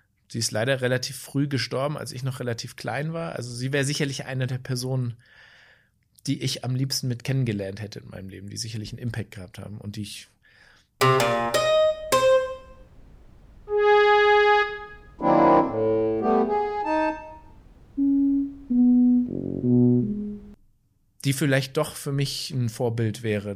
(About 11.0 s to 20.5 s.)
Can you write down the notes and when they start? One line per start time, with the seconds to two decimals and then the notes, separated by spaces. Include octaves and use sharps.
11.01 C3
11.20 A#2
11.54 D#5
12.12 C5
13.70 G#4
15.21 D#3 F#3 A#3 C4 D4 E4
15.66 A2
16.21 G3 A3 B3 G4
16.47 G#4
16.85 D#4 A5
17.98 C#4
18.71 B3
19.27 F#1
19.63 B2
20.02 G#3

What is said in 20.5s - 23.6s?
die vielleicht doch für mich ein Vorbild wäre.